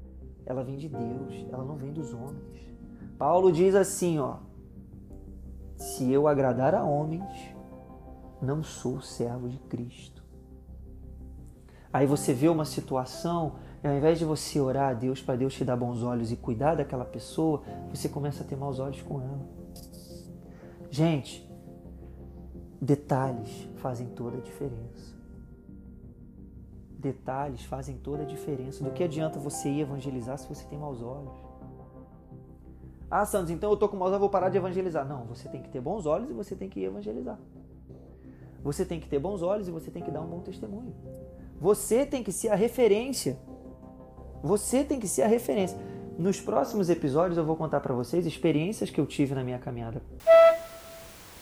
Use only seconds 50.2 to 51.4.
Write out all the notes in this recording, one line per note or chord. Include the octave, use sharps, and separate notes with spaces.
E5